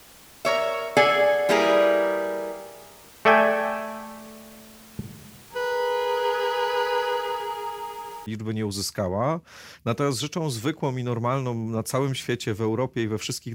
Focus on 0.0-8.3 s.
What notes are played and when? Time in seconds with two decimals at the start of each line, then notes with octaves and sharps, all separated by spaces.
0.45 A#4 C#5 E5
0.97 G#4 A4 D5 F#5 G#5
1.49 G3 A#3 E4 G#4 A#4 B4
3.25 A3 A4 D5 E5 G5 G#5
5.56 G#4 A#4 B4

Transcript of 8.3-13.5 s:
liczby nie uzyskała uzyskała. Natomiast rzeczą zwykłą i normalną na całym świecie, w Europie i we wszystkich